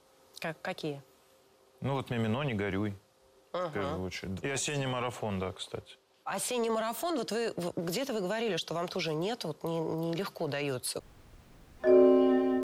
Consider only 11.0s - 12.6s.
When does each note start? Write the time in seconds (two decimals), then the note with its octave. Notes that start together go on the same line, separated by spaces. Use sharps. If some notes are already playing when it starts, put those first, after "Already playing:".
11.84 C4 F#4 A4 D5 D#5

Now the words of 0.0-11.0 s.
как, какие? Ну, вот «Мимино, не горюй», в первую очередь. И «Осенний марафон», да, кстати. Осенний марафон, вот вы где-то вы говорили, что вам тоже нет, вот не- нелегко дается,